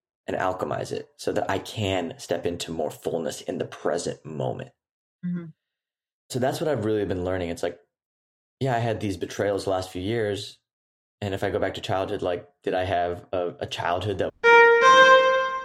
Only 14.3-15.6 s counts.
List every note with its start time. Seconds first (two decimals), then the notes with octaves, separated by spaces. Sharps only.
14.44 A#4
14.83 C5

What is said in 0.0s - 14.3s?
and alchemize it so that I can step into more fullness in the present moment. Mm-hmm. So that's what I've really been learning. It's like, yeah, I had these betrayals the last few years. And if I go back to childhood, like, did I have a, a childhood that